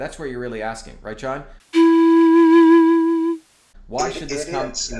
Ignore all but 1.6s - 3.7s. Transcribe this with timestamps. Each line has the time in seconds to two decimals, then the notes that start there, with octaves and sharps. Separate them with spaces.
1.74 E4